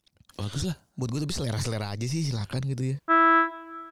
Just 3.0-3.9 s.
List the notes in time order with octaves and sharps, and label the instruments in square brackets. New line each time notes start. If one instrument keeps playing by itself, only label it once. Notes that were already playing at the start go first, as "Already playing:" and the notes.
[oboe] E4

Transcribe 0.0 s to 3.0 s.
Bagus lah. Buat gue tapi selera-selera aja sih silakan gitu ya.